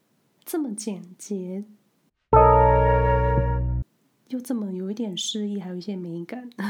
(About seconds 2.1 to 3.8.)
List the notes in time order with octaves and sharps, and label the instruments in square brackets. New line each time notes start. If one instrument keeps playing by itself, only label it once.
[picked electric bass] B1 [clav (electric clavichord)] A4 D#5 [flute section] A#4 C#5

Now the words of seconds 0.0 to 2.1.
这么简洁，